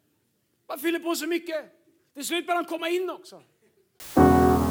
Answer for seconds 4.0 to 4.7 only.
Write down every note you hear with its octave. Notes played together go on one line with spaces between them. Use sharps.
E1 E2 C#3 F#4